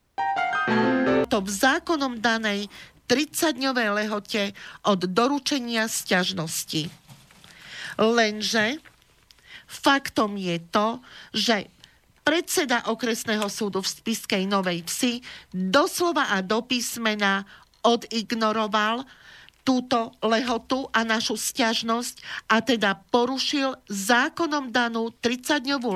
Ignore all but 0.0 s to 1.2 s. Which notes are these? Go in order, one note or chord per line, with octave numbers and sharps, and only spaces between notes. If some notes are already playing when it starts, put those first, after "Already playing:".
G5 A#5
F5 F#5 F6 C7
D#6 G6
B2 A3 A5 G#6
C4 F4
C3 A4 D5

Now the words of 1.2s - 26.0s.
to v zákonom danej 30-dňovej lehote od doručenia sťažnosti. Lenže faktom je to, že predseda okresného súdu v Spiskej Novej Vsi doslova a do písmena odignoroval túto lehotu a našu stiažnosť a teda porušil zákonom danú 30-dňovú